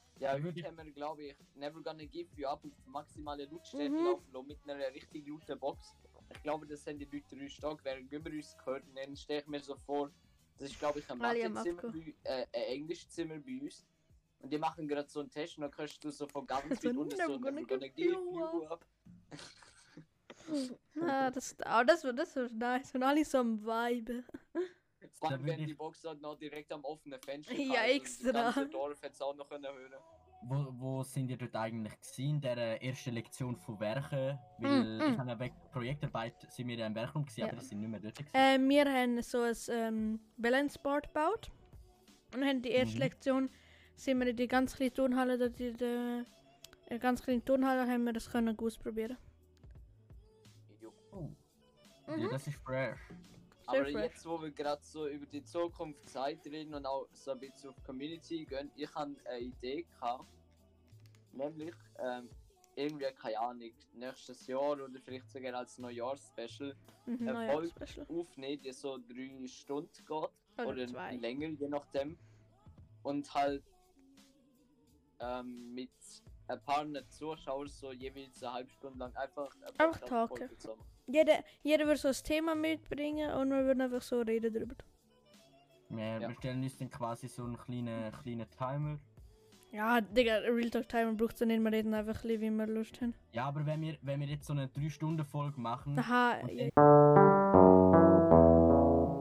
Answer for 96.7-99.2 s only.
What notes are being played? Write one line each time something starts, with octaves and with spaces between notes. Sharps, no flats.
D3
G3
F#2
E3
E2
C#3